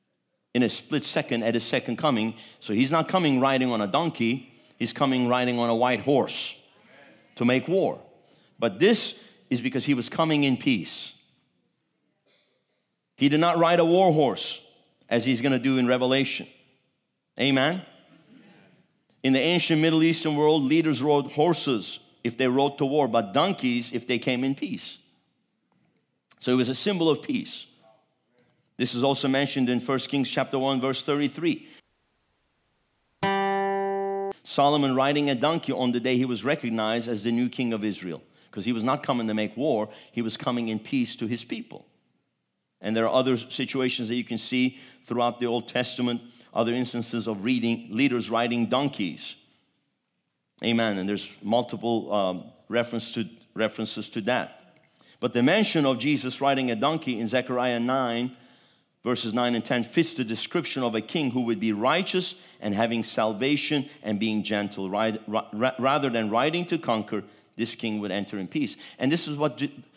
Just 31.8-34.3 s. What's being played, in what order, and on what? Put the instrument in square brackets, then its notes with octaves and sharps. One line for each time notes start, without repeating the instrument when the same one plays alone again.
[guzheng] G3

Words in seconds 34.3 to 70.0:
Solomon riding a donkey on the day he was recognized as the new king of Israel because he was not coming to make war, he was coming in peace to his people. And there are other situations that you can see throughout the Old Testament, other instances of reading leaders riding donkeys. Amen. And there's multiple um, reference to, references to that. But the mention of Jesus riding a donkey in Zechariah 9 verses 9 and 10 fits the description of a king who would be righteous and having salvation and being gentle. Rather than riding to conquer, this king would enter in peace. And this is what